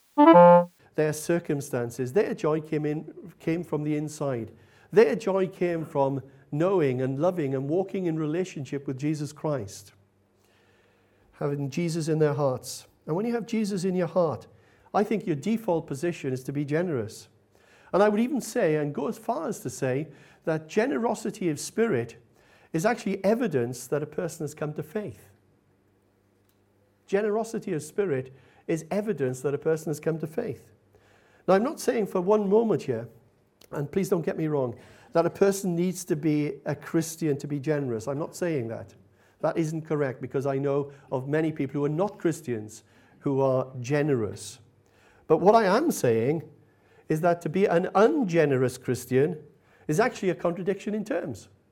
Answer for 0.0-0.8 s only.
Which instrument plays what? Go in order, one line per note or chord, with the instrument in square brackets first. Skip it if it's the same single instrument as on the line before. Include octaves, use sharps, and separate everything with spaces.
[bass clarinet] D4
E4
F3